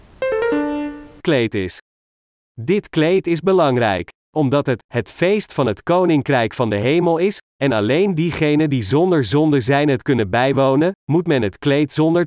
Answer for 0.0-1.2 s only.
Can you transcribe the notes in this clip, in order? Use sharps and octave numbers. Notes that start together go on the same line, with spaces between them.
C5
A4
A#4
D4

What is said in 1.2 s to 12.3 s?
kleed is. Dit kleed is belangrijk, omdat het het feest van het koninkrijk van de hemel is, en alleen diegenen die zonder zonde zijn het kunnen bijwonen, moet men het kleed zonder